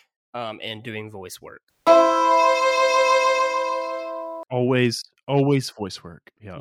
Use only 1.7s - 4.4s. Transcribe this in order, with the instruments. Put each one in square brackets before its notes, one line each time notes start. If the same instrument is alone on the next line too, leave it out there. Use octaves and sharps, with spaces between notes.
[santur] E4 [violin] C5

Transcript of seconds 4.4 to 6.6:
Always, always voice work. Yeah.